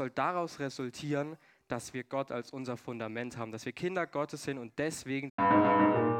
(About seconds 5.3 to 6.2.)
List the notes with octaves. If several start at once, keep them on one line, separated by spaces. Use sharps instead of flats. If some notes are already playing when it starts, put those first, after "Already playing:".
G2
G#2
G2
G#2
A#2